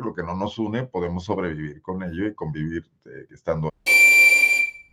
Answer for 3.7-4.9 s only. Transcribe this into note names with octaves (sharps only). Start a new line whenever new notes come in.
D7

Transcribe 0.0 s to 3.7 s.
que lo que no nos une podemos sobrevivir con ello y convivir eh, estando